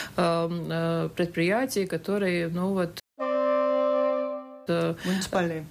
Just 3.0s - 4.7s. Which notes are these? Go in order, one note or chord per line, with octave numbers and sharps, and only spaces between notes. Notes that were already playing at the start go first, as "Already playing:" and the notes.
C4 D5